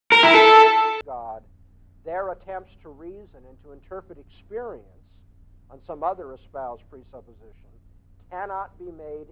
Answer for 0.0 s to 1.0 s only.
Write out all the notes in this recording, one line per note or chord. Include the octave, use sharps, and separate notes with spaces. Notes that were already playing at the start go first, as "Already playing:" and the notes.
A#4
E4
A4